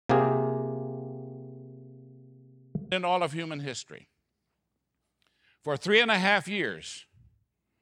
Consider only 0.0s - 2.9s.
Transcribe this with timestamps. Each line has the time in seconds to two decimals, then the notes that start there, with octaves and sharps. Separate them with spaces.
0.09 C3 A#3 F4 G4 G#4